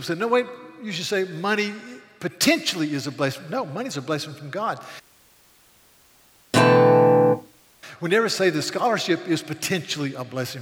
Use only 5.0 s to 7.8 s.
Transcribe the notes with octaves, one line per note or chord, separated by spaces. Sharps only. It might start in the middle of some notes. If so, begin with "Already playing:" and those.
B2 D3 E3 A3 G5 A5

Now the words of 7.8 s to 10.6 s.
We never say the scholarship is potentially a blessing